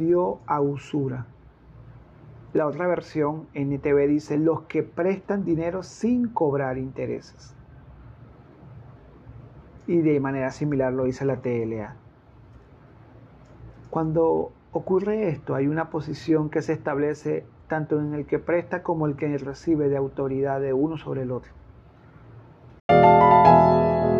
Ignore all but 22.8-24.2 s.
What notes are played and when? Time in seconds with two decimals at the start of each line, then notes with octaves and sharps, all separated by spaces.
22.89 E2 B2 G#3 D5 F5
23.03 F5 A5
23.21 B5
23.31 F5 A5
23.45 E2 B2 G#3 E5 G#5
24.01 B2 G#3